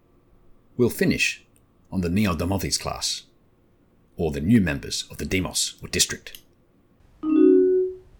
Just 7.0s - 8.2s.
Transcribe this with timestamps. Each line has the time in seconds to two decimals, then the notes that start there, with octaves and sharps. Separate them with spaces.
7.23 D#4
7.29 C#4
7.36 F#4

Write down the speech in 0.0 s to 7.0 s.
We'll finish on the Neodamodeis class, or the new members of the demos or district.